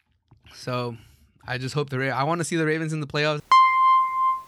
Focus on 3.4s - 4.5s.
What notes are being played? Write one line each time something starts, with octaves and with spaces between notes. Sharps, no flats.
C6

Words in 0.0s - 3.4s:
So I just hope the Ra- I want to see the Ravens in the playoffs.